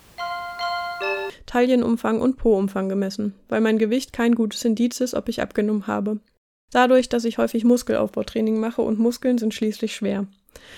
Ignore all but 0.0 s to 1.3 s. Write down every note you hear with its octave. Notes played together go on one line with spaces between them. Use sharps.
F5 C6 F6
F5 C6 F6
G4 D5 A5